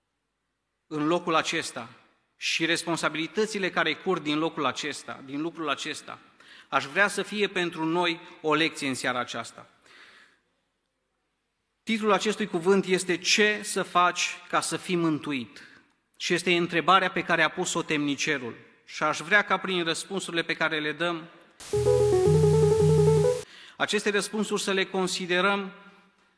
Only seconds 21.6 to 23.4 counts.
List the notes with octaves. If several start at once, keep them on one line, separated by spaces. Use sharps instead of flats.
E2 B2 G#4
G#4 B4
G#4
F#4
F#2 D#3 G#4
A4
G#4
A4
G#4
A4
F#2 D#3 G#4
A4
G#4
A4
G#4
B4